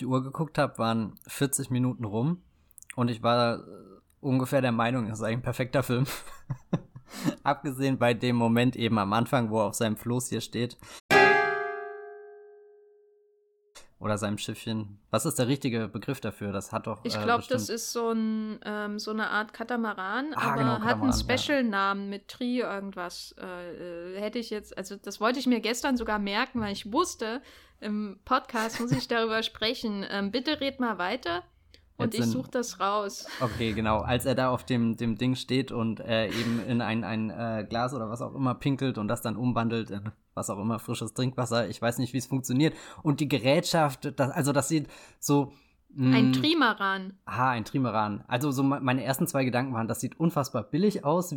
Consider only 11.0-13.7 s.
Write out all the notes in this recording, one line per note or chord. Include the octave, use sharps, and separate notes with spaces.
G4 G#4 F5